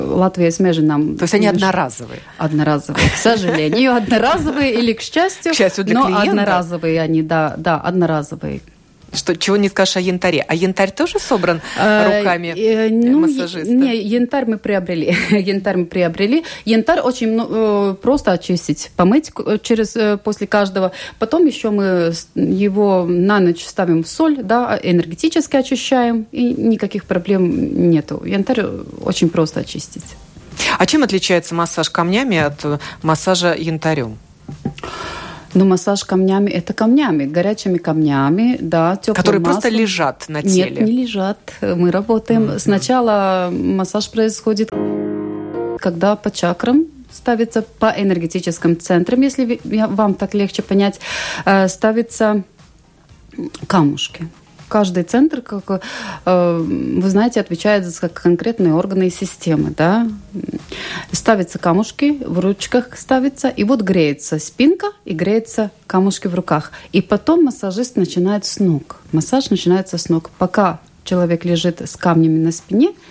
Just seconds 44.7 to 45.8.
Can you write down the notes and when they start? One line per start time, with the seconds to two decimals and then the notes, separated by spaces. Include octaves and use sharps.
44.72 G#1 G#2 F3 D#4 G#4
45.54 F4 A#4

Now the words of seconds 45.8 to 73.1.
когда по чакрам ставится по энергетическим центрам, если вам так легче понять, э, ставятся камушки каждый центр, как э, вы знаете, отвечает за конкретные органы и системы. Да? Ставятся камушки, в ручках ставится, и вот греется спинка и греется камушки в руках. И потом массажист начинает с ног. Массаж начинается с ног. Пока человек лежит с камнями на спине,